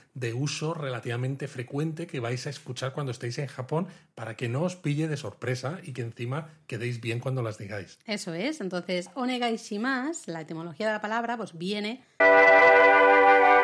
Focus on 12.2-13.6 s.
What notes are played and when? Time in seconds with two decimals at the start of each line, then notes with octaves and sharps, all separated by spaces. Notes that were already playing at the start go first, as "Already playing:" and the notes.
Already playing: D4 G4 B4 E5
13.23 G5
13.39 F#5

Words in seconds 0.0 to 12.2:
de uso relativamente frecuente que vais a escuchar cuando estéis en Japón para que no os pille de sorpresa y que encima quedéis bien cuando las digáis. Eso es, entonces onegaishimasu, la etimología de la palabra, pues viene